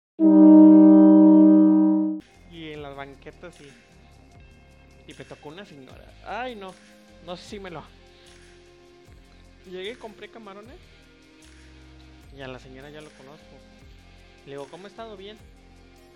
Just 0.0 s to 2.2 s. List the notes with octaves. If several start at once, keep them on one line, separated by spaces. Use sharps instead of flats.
G3 D#4